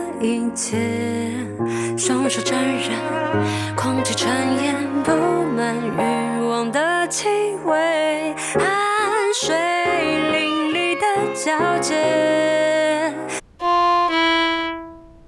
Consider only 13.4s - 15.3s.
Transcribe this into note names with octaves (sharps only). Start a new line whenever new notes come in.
F4
E4